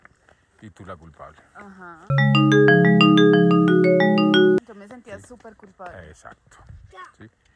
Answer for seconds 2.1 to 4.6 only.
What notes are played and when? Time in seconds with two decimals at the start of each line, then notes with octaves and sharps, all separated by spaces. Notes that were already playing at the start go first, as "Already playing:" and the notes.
Already playing: C#3
2.18 G#3
2.35 D#4
2.52 G#4
2.68 F3
2.85 G#3
3.01 D#4
3.17 G#4
3.34 F3
3.51 D#4
3.68 F#4
3.84 C#5
4.00 G#3
4.18 D#4
4.34 F#4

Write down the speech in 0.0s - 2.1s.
y tú la culpable. Ajá.